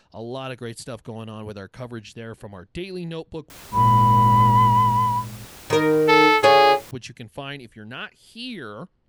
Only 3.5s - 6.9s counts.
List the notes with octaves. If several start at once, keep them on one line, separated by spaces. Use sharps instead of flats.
G#1 A#2 B5
D#3 A#4
A4
D3 F4 G#4 C#5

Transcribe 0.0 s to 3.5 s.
A lot of great stuff going on with our coverage there from our daily notebook,